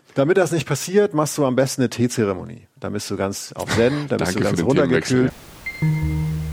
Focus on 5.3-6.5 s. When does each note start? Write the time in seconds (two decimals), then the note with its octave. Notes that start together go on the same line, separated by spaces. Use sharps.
5.66 C7
5.82 D#3
6.02 D#2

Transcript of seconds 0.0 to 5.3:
Damit das nicht passiert, machst du am besten eine Teezeremonie. Da bist du ganz auf Zen, da bist du ganz runtergekühlt.